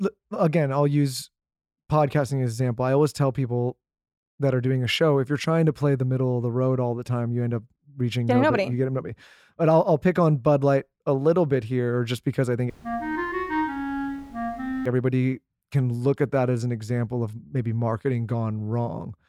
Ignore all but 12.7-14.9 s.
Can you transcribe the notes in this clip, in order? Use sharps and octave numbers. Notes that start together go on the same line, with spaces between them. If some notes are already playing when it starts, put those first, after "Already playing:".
A#3
D#4
F4
F#4
D#4
C#4
A#3
C4